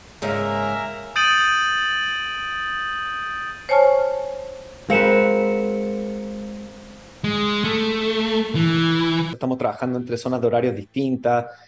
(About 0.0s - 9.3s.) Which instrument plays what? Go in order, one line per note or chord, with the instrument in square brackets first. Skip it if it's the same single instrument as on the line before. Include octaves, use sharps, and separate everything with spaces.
[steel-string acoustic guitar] G#2 C#3 G#3 [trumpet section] A#3 A#4 E5
[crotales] D#6 G6 A6 D7 D#7 F#7
[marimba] C5 C#5 G#5 A5 C#6 F6
[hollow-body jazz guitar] G#3 [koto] C4 B4 [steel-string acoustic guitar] F#4 A#4 [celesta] F5 C#7 E7
[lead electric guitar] G#3
A3
E3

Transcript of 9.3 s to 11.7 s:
estamos trabajando entre zonas de horarios distintas